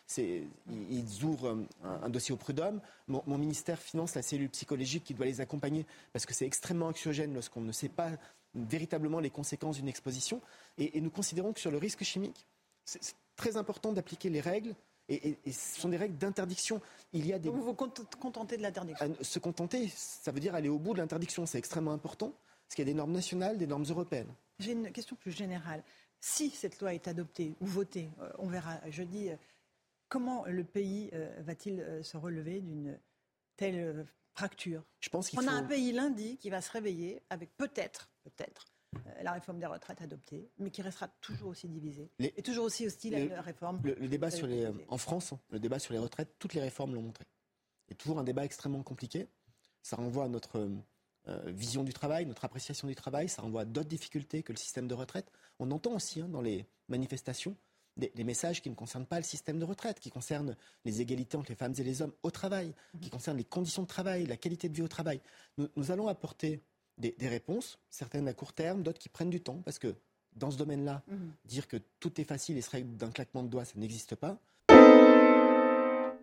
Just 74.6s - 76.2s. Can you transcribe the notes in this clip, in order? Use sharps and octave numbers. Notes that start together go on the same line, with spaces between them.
B3 C4 D#4 A4